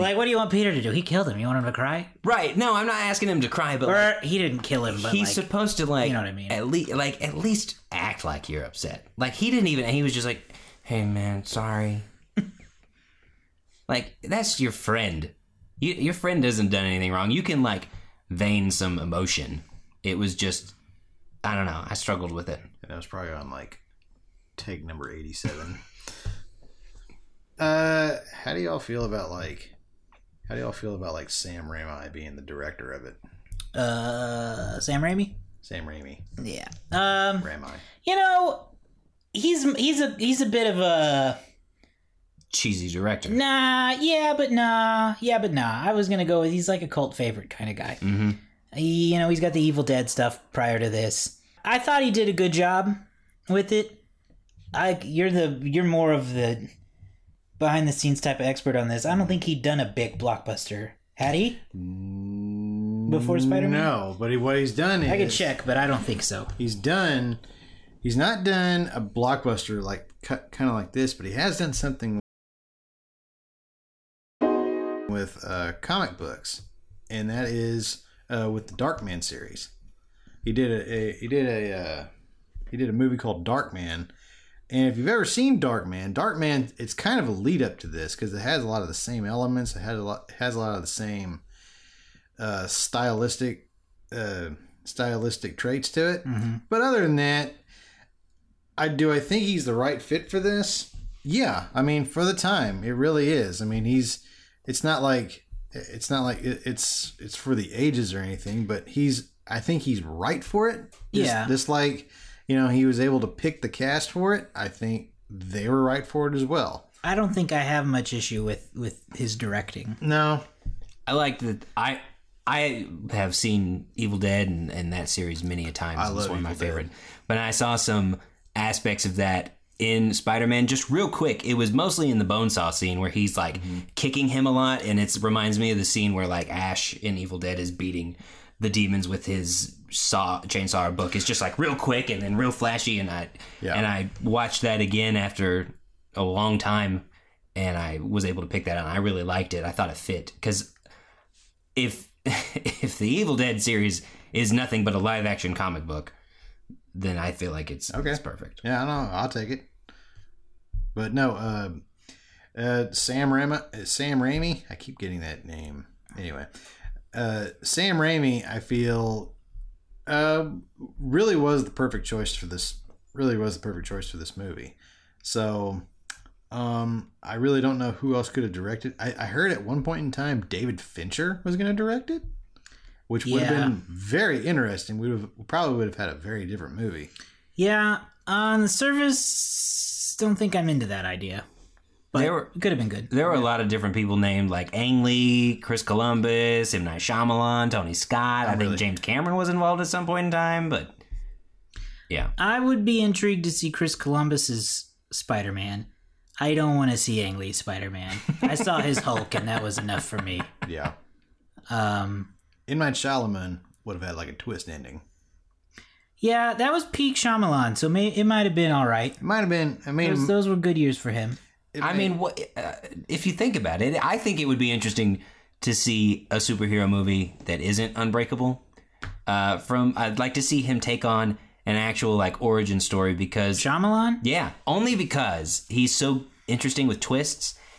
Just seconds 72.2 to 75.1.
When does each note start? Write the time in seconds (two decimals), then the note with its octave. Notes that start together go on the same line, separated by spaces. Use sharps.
74.41 B3 D#4 F#4 G#4 C5 D#5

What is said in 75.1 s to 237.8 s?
with uh, comic books, and that is uh, with the Darkman series. He did a, a he did a uh, he did a movie called Darkman, and if you've ever seen Darkman, Darkman it's kind of a lead up to this because it has a lot of the same elements. It has a lot has a lot of the same uh, stylistic uh, stylistic traits to it. But other than that, I do I think he's the right fit for this? Yeah, I mean for the time, it really is. I mean he's it's not like it's not like it, it's it's for the ages or anything, but he's I think he's right for it. Just, Yeah. just like you know he was able to pick the cast for it. I think they were right for it as well. I don't think I have much issue with with his directing. No, I like that. I I have seen Evil Dead and, and that series many a time. I It's love one of my Evil Dead. favorite. But I saw some aspects of that in Spider-Man just real quick. It was mostly in the Bonesaw scene where he's like Mm-hmm. kicking him a lot, and it reminds me of the scene where like Ash in Evil Dead is beating the demons with his saw chainsaw book. It's just like real quick and then real flashy, and I Yeah. and I watched that again after a long time. And I was able to pick that out. I really liked it. I thought it fit because if if the Evil Dead series is nothing but a live action comic book, then I feel like it's Okay. it's perfect. Yeah, I know. I'll take it. But no, uh, uh, Sam Raimi. uh, Sam Raimi. I keep getting that name. Anyway, uh, Sam Raimi. I feel uh, really was the perfect choice for this. Really was the perfect choice for this movie. So. Um, I really don't know who else could have directed. I, I heard at one point in time David Fincher was going to direct it, which would Yeah. have been very interesting. We would have probably would have had a very different movie. Yeah, on the surface, don't think I'm into that idea. But There were- it could have been good. There were a lot of different people named like Ang Lee, Chris Columbus, M Night Shyamalan, Tony Scott. I think? James Cameron was involved at some point in time, but yeah, I would be intrigued to see Chris Columbus's Spider-Man. I don't want to see Ang Lee's Spider-Man. I saw his Hulk, and that was enough for me. Yeah. Um, M Night Shyamalan would have had like a twist ending. yeah, that was peak Shyamalan, so may, it might have been all right. It might have been. I mean, Those, those were good years for him. it I may- mean, what uh, if you think about it? I think it would be interesting to see a superhero movie that isn't Unbreakable. Uh, from I'd like to see him take on an actual like origin story because Shyamalan? Yeah, only because he's so interesting with twists.